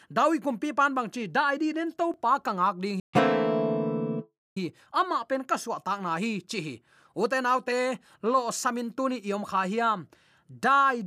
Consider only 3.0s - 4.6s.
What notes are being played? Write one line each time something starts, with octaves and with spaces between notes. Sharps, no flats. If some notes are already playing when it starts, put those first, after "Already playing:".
D3 E3 A3 A#3 C4 E4